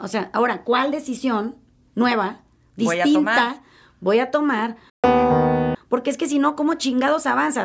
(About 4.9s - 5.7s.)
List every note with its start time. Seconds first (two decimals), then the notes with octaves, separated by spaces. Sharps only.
5.04 D#2 B3
5.30 D#3